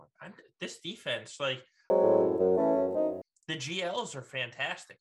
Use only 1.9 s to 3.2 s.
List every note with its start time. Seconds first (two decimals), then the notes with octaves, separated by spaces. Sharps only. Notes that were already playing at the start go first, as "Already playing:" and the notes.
Already playing: F#3 G#3 C4
2.02 A2
2.20 F#2
2.39 F#2
2.57 E3 A3 C#4
2.76 F#2
2.94 F#2 C4 D#4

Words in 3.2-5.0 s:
the GLs are fantastic.